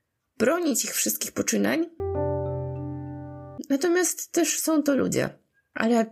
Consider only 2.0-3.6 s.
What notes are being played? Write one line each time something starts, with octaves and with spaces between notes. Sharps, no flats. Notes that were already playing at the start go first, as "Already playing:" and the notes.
Already playing: F2 G4
C3 D4
C3
D4
D4